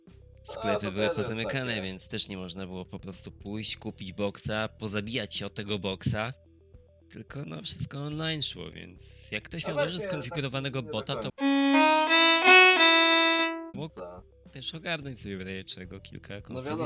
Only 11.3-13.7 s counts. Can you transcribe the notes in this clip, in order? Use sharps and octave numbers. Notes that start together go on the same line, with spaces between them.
C#4
D#4
E4
F#4
E4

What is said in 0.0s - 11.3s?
sklepy to były pozamykane, takie. więc też nie można było po prostu pójść, kupić boksa, pozabijać się od tego boksa. Tylko no wszystko online szło, więc jak ktoś A miał dobrze skonfigurowanego tak bota, to